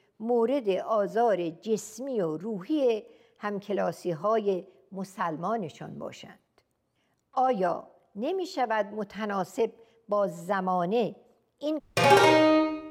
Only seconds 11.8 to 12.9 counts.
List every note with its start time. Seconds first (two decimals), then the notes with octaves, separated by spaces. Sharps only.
11.97 F3
12.04 C#4
12.10 G4
12.17 A#4
12.23 D#4